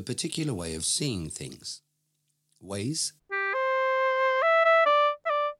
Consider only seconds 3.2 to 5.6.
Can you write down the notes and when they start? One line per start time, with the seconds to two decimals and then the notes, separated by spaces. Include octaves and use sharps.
3.31 G4
3.54 C5
4.42 E5
4.65 E5
4.86 D5
5.26 E5
5.30 D5